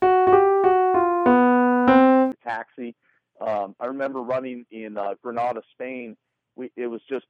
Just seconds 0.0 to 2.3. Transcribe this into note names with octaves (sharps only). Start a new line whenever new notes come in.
F#4
F#4
G4
F#4
F4
B3
C4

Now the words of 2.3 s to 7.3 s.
a taxi. Um, I remember running in uh, Granada, Spain. We, it was just